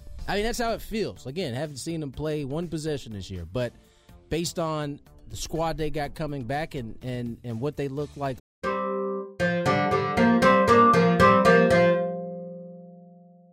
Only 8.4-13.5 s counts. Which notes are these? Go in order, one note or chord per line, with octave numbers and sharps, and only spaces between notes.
G3 C4
F3
D3 G3
D3 G3
F3 A#3
G3 C4
A#3 D4
F3 A#3
G3 C4
F3 A#3
F3